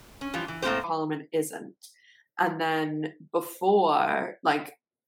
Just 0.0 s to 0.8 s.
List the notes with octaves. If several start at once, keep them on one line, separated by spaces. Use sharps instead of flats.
C#4
E3 F3 G3 F4
E3
A2 A3 A#3 C4 G4 C5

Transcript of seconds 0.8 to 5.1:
Holloman isn't. And then before, like